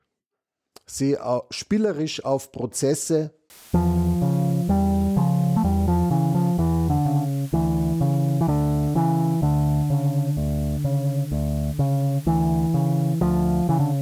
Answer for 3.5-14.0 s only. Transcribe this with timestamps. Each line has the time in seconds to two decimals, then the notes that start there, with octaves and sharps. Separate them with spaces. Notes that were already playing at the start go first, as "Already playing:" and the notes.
3.74 E2 F3
4.22 C#3
4.69 E2 G3
5.16 C#3 F3
5.56 A3
5.64 E2 G3
5.88 F3
6.11 C#3 E3
6.35 F3
6.58 E2 E3
6.90 D3
7.06 C#3
7.53 D2 E3
8.01 C#3
8.41 E3
8.48 D2 D3
8.95 C#3 E3
9.42 D2 D3
9.90 C#3
10.37 D2
10.84 C#3
11.32 D2
11.79 C#3
12.26 D2 E3
12.74 C#3
13.21 D2 F3
13.69 C#3 E3
13.80 D3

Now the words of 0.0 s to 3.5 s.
sie spielerisch auf Prozesse